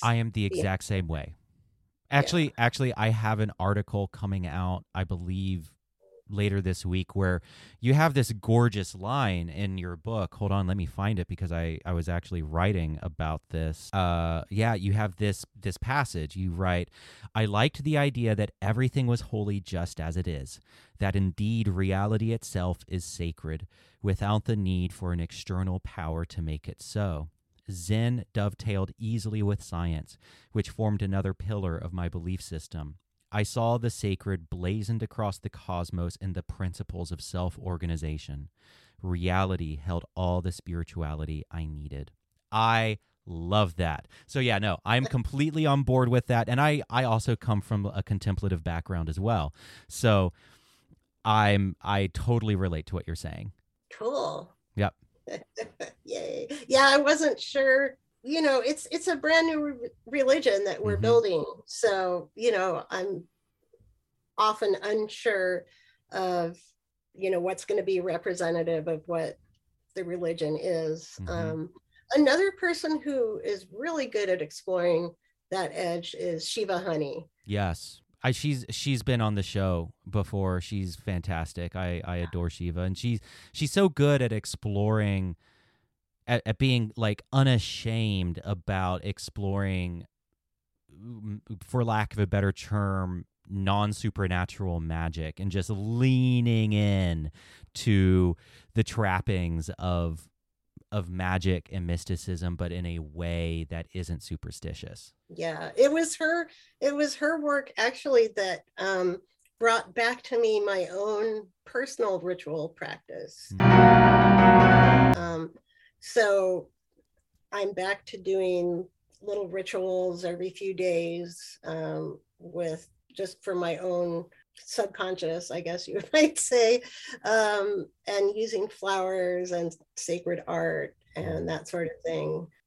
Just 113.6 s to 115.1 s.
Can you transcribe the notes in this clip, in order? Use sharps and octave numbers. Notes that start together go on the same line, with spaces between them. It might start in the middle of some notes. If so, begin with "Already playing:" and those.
Already playing: B1 B2 F3 G3 A#3 F4
F#3 A#3 F#4
B1
G3
G3
F#3 A#3 F#4
B2
F#3 F#4
B1
C4 C5